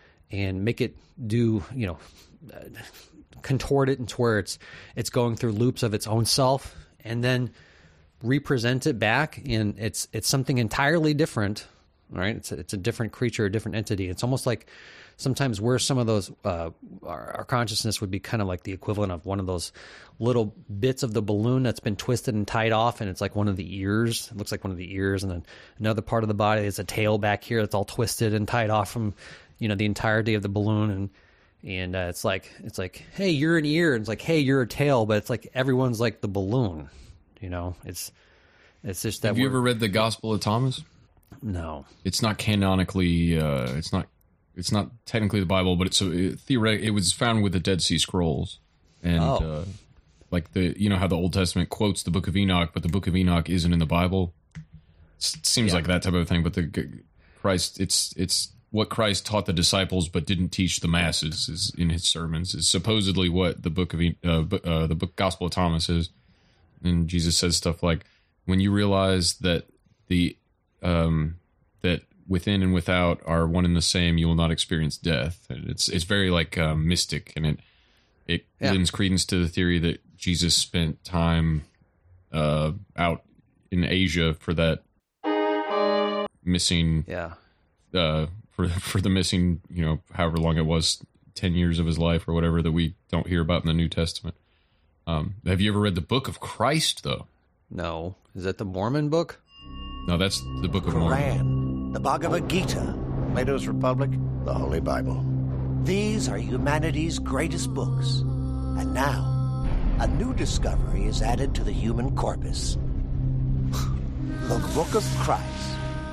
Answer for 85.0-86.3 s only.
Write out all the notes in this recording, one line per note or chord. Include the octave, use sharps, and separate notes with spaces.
D#4 G#4
G#3 D5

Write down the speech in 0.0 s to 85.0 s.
and make it do you know uh, contort it into where it's it's going through loops of its own self and then represent it back and it's it's something entirely different right it's a, it's a different creature a different entity it's almost like sometimes we're some of those uh, our, our consciousness would be kind of like the equivalent of one of those little bits of the balloon that's been twisted and tied off and it's like one of the ears it looks like one of the ears and then another part of the body is a tail back here that's all twisted and tied off from you know the entirety of the balloon and and uh, it's like it's like hey you're an ear and it's like hey you're a tail but it's like everyone's like the balloon You know, it's it's just that. Have you ever read the Gospel of Thomas? No. It's not canonically. Uh, it's not. It's not technically the Bible, but it's a theoretic. It was found with the Dead Sea Scrolls, and Oh. uh, like the you know how the Old Testament quotes the Book of Enoch, but the Book of Enoch isn't in the Bible. S- seems like that type of thing, but the Christ. It's it's what Christ taught the disciples, but didn't teach the masses. Is in his sermons is supposedly what the Book of uh, uh, the Book Gospel of Thomas is. And Jesus says stuff like, "When you realize that the um, that within and without are one and the same, you will not experience death." And it's it's very like um, mystic, and it it Yeah. lends credence to the theory that Jesus spent time uh, out in Asia for that